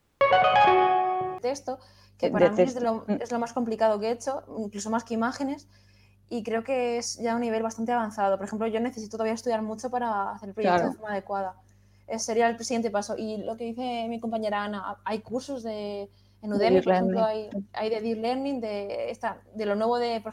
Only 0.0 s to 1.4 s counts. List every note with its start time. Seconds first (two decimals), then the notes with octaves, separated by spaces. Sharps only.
0.21 C#5
0.33 F#5
0.44 D#5
0.56 G#5
0.67 F#4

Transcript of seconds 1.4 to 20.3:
texto, que para mí es, lo, mm. es, lo, más complicado que he hecho, incluso más que imágenes, y creo que es ya un nivel bastante avanzado. Por ejemplo, yo necesito todavía estudiar mucho para hacer el proyecto de forma adecuada. Ese sería el siguiente paso. Y lo que dice mi compañera Ana, hay cursos de en Udemy, por ejemplo, hay, de Deep Learning, de, esta, de lo nuevo, de, por